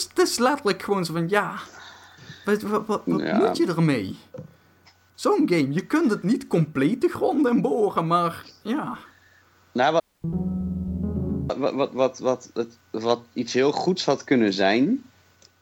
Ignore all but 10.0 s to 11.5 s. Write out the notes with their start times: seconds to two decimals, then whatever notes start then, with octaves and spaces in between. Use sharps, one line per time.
10.24 E3
10.33 E2 F#3
10.60 E2
10.87 E2
11.03 G#3
11.15 C#3 F#3
11.29 G#3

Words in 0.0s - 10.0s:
het is letterlijk gewoon zo van, ja, wat, wat, wat Ja. moet je ermee? Zo'n game, je kunt het niet compleet de grond en boren, maar ja. Nou,